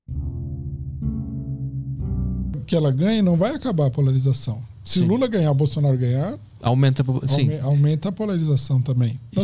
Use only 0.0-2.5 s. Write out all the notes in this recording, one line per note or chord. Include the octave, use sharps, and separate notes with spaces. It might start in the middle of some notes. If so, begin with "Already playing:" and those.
E1 C#2
C2 C#3 A3
B1 F#2 G3